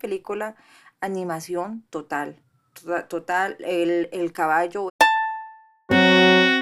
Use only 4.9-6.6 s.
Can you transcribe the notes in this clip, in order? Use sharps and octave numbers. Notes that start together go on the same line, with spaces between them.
A5
F#3 C4 F#4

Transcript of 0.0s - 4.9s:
película, animación total, tota, total, el, el caballo